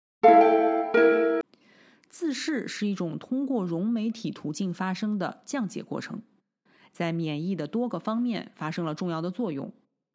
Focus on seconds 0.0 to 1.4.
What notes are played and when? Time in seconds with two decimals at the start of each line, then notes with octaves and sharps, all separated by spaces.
0.23 E4 A4 F5
0.41 G5
0.94 E4 A#4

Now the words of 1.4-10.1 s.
自噬是一种通过溶酶体途径发生的降解过程，在免疫的多个方面发生了重要的作用，